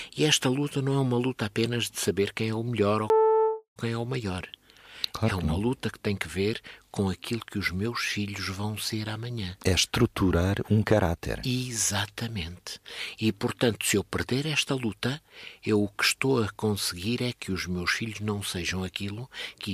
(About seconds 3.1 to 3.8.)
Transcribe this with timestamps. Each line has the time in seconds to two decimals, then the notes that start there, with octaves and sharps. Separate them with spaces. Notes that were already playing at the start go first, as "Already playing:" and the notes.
Already playing: A4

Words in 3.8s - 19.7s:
quem é o maior. Claro é uma luta que tem que ver com aquilo que os meus filhos vão ser amanhã. É estruturar um caráter. Exatamente. E, portanto, se eu perder esta luta, eu o que estou a conseguir é que os meus filhos não sejam aquilo que